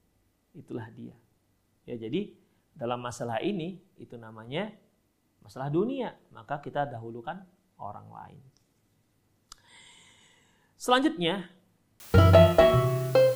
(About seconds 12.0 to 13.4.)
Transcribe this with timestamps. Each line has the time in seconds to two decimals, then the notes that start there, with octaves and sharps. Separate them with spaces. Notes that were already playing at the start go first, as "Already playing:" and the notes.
12.14 F#2 E3 E4 A#4
12.33 F3 E5
12.58 E3 A#3 F#4 E5
12.73 C3
13.15 C5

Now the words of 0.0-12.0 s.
itulah dia. Ya jadi dalam masalah ini itu namanya masalah dunia maka kita dahulukan orang lain Selanjutnya,